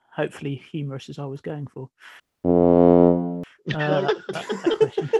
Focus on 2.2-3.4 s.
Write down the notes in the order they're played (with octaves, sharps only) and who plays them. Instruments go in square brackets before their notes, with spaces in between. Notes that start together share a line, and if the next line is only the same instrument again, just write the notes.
[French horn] F2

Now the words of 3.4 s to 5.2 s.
Uh, that- that- that.